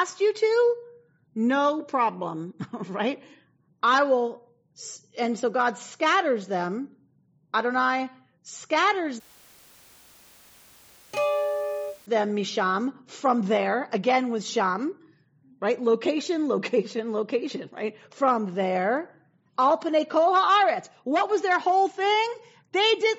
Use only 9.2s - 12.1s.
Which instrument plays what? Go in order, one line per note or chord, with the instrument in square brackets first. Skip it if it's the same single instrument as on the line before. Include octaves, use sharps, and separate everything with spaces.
[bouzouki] G#4 D5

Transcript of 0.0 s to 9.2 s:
asked you to? No problem, right? I will, and so God scatters them. Adonai scatters